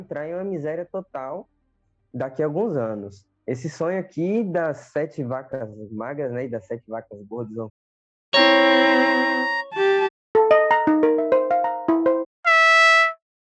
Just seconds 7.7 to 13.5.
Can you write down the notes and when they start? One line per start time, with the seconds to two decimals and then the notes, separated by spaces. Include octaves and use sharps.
8.34 C4 E4 C#5 A#5
9.74 G4 A5
10.35 A4
10.51 D#5
10.71 A#5
10.87 D#4
11.03 A#4
11.18 E5
11.32 C5
11.51 F5
11.64 A#5
11.88 E4
12.06 C5
12.46 E5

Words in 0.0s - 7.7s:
entrar em uma miséria total daqui a alguns anos. Esse sonho aqui das sete vacas magras, né, e das sete vacas gordas, uma